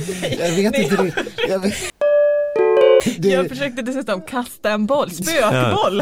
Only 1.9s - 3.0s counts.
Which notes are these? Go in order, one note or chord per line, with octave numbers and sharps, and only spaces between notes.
D5
F#4 A4
C5 C#5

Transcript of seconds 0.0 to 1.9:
Jag vet inte, det, jag, vet,